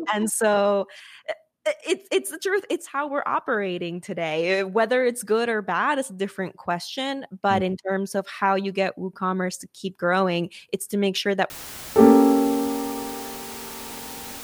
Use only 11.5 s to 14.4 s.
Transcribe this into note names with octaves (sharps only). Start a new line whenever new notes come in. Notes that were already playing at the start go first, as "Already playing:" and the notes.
A#3 C#4 G4 A4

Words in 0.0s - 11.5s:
And so it's it's the truth. It's how we're operating today. Uh, whether it's good or bad is a different question but mm. in terms of how you get woocommerce to keep growing it's to make sure that